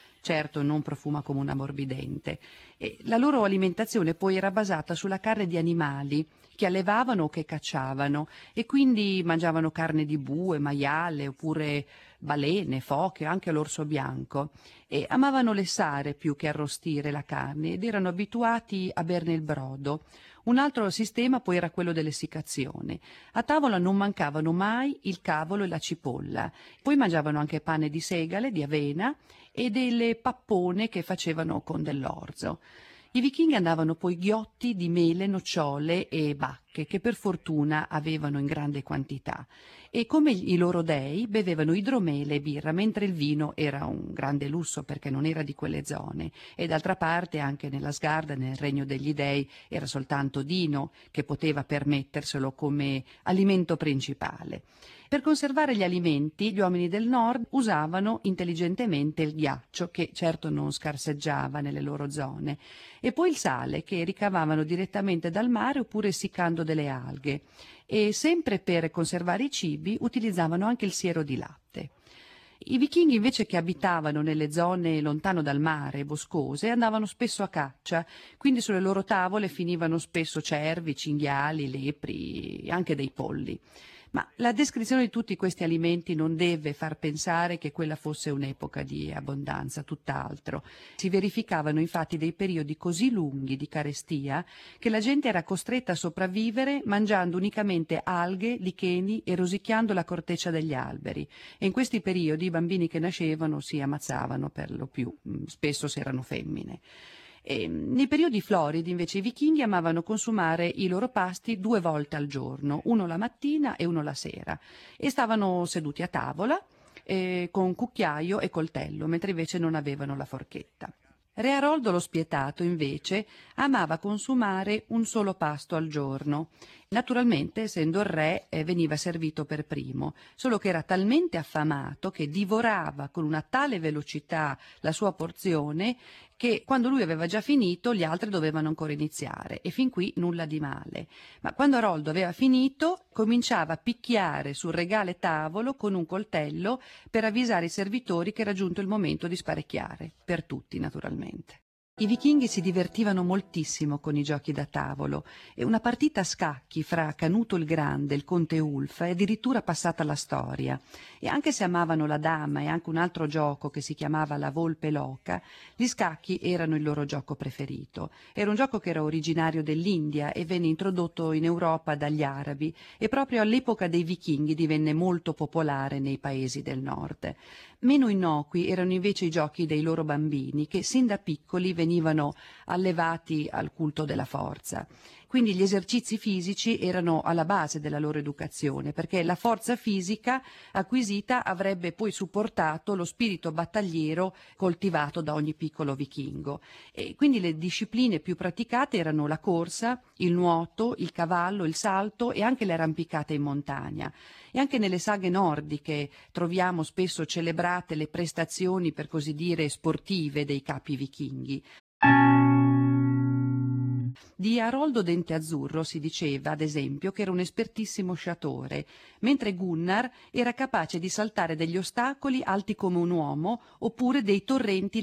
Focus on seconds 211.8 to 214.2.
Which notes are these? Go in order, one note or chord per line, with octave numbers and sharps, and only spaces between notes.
B2 C#4 G#5 A5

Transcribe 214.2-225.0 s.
Di Aroldo Dente Azzurro si diceva, ad esempio, che era un espertissimo sciatore, mentre Gunnar era capace di saltare degli ostacoli alti come un uomo oppure dei torrenti